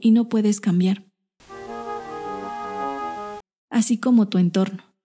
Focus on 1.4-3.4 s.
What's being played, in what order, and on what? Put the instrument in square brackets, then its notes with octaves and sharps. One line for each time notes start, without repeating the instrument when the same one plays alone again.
[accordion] A#2 G4
A#3 G#4
A#2 G#4
G4
D#3
G#4
G2
A#3
G2
C#3
E2
G#3